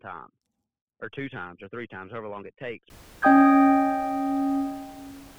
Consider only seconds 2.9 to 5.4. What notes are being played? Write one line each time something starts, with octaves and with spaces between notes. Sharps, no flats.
C#4 D#5 G5 D#6 G6 G#6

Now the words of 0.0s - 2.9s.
time or two times or three times, however long it takes.